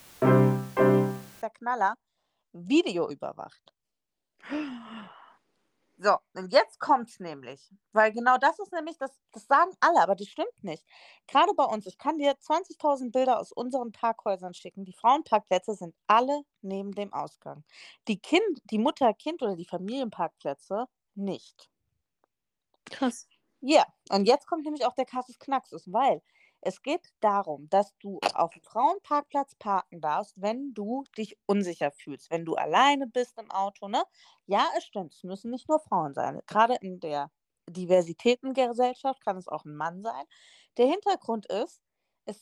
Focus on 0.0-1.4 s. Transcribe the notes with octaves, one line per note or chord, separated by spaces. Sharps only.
C3 G3 D4 G4 C5
C3 G3 D4 G4 C5